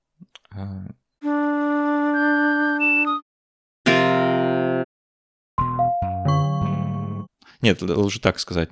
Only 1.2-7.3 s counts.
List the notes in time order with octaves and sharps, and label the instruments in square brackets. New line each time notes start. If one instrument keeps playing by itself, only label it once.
[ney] D4
[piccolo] G6
E7
D#6
[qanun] C3 F3 F4 A#4
[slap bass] E1 B2 [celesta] C6
[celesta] F5
[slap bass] F#2
[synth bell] D3 F#3 C#6
[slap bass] G#2 G3 A3